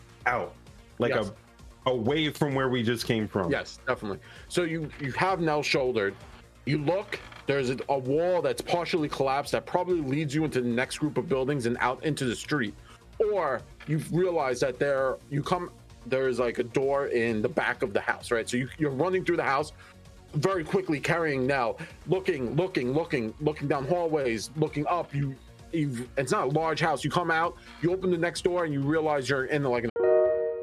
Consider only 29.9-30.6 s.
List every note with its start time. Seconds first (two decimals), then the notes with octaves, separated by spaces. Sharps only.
29.96 A#4
30.00 F#4
30.04 D#5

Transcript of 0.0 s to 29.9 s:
out, like Yes. a away from where we just came from. Yes, definitely. So you you have now shouldered. You look. There's a, a wall that's partially collapsed that probably leads you into the next group of buildings and out into the street. Or you've realized that there you come. There is like a door in the back of the house, right? So you, you're running through the house very quickly, carrying now, looking, looking, looking, looking down hallways, looking up. You you've it's not a large house. You come out, you open the next door, and you realize you're in like an